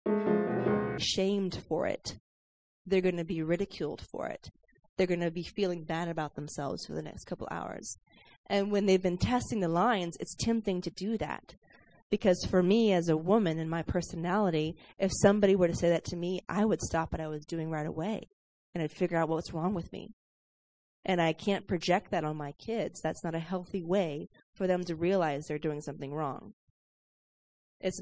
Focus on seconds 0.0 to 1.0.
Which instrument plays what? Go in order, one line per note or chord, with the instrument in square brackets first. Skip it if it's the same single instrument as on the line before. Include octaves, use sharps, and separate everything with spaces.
[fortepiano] G#3 [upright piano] A3
[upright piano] F3 [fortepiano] G#3
[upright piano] B2 [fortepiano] G#3
[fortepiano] G3
[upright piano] C#2 [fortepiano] G#3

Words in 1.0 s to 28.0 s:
shamed for it. they're going to be ridiculed for it. They're going to be feeling bad about themselves for the next couple hours. And when they've been testing the lines, it's tempting to do that. Because for me as a woman and my personality, if somebody were to say that to me, I would stop what I was doing right away and I'd figure out what's wrong with me. And I can't project that on my kids. That's not a healthy way for them to realize they're doing something wrong. It's